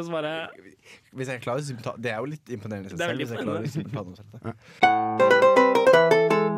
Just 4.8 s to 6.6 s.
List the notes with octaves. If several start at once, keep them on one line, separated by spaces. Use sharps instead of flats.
A2 F#5
G3 C5
B4
C5
C4 B4
A#4
C5
E3 B4
A4
G#3 A4